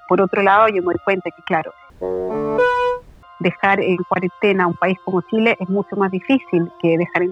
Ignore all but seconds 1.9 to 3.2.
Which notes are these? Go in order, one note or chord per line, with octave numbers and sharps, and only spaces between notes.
F#2
D3 A3
B4